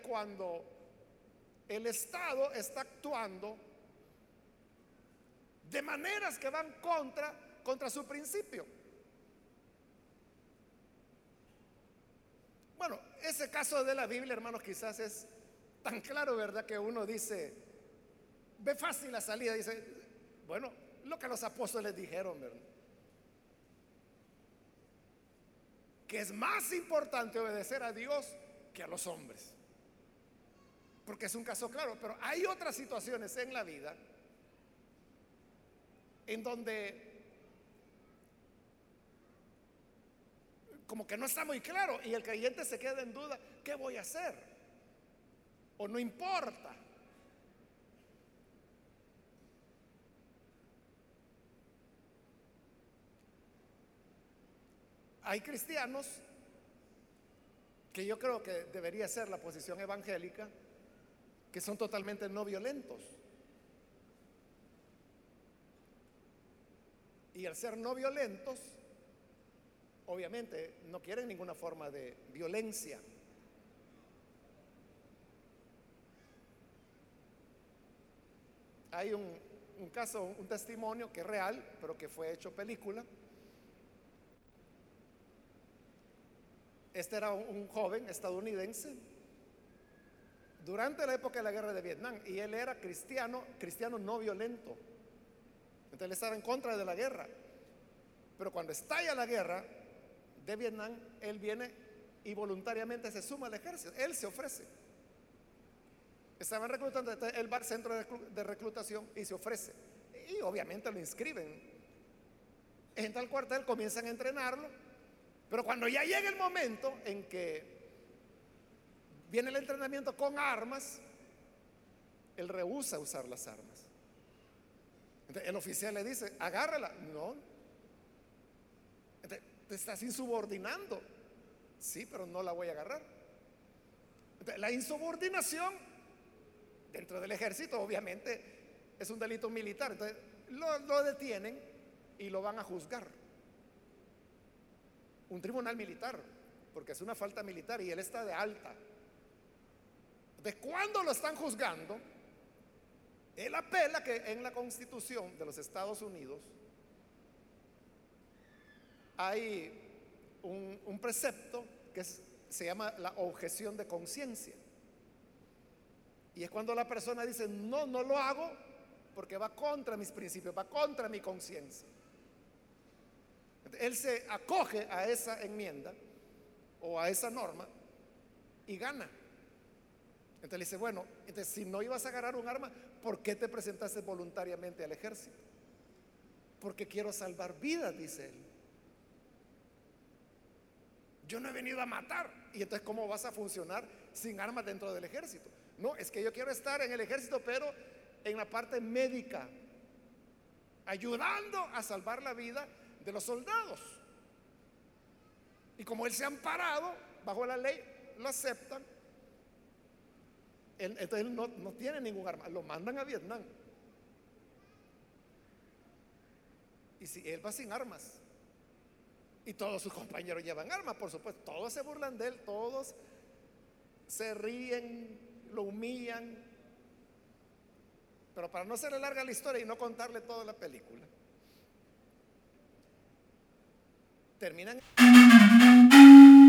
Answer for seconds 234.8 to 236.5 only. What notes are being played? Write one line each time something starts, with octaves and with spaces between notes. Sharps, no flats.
B3
B3
A#3
G#3
A#3
B3
C#4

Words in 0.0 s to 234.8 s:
cuando el Estado está actuando de maneras que van contra, contra su principio? Bueno, ese caso de la Biblia, hermanos, quizás es tan claro, ¿verdad? Que uno dice, ve fácil la salida, dice, bueno, lo que los apóstoles dijeron, ¿verdad? Que es más importante obedecer a Dios que a los hombres. Porque es un caso claro, pero hay otras situaciones en la vida en donde como que no está muy claro y el creyente se queda en duda, ¿qué voy a hacer? O no importa. Hay cristianos que yo creo que debería ser la posición evangélica, que son totalmente no violentos. Y al ser no violentos, obviamente no quieren ninguna forma de violencia. Hay un, un caso, un testimonio que es real, pero que fue hecho película Este era un joven estadounidense durante la época de la guerra de Vietnam y él era cristiano, cristiano no violento. Entonces él estaba en contra de la guerra. Pero cuando estalla la guerra de Vietnam, él viene y voluntariamente se suma al ejército. Él se ofrece. Estaban reclutando, él va al centro de reclutación y se ofrece. Y obviamente lo inscriben. En tal cuartel comienzan a entrenarlo pero cuando ya llega el momento en que viene el entrenamiento con armas, él rehúsa usar las armas. el oficial le dice, agárrala. No. Te estás insubordinando. Sí, pero no la voy a agarrar. la insubordinación dentro del ejército obviamente es un delito militar. Entonces lo detienen y lo van a juzgar un tribunal militar, porque es una falta militar y él está de alta. ¿De cuándo lo están juzgando? Él apela que en la constitución de los Estados Unidos hay un, precepto que se llama la objeción de conciencia. Y es cuando la persona dice, no, no lo hago porque va contra mis principios, va contra mi conciencia. Él se acoge a esa enmienda o a esa norma y gana. Entonces le dice, bueno, entonces si no ibas a agarrar un arma, ¿por qué te presentaste voluntariamente al ejército? Porque quiero salvar vidas, dice él. Yo no he venido a matar. Y entonces, ¿cómo vas a funcionar sin armas dentro del ejército? No, es que yo quiero estar en el ejército, pero en la parte médica, ayudando a salvar la vida de los soldados. Y como él se ha amparado bajo la ley, lo aceptan. entonces él no, no tiene ningún arma, lo mandan a Vietnam. Y si él va sin armas, y todos sus compañeros llevan armas, por supuesto, todos se burlan de él, todos se ríen, lo humillan. Pero para no hacerle larga la historia y no contarle toda la película, terminan